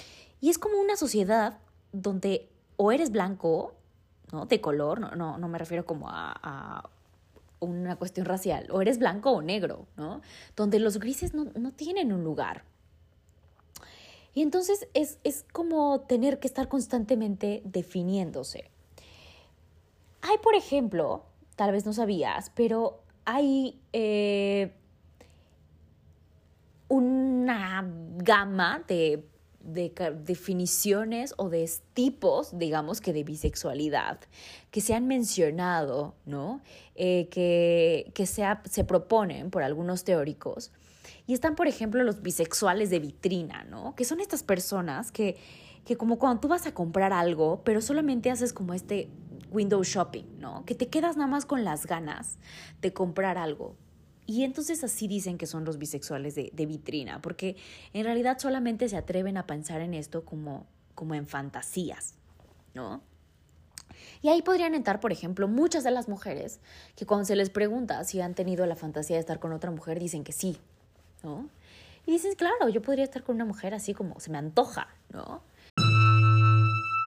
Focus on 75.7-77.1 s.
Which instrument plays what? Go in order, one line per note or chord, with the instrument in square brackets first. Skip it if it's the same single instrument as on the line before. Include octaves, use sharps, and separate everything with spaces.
[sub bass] A2 [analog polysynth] E6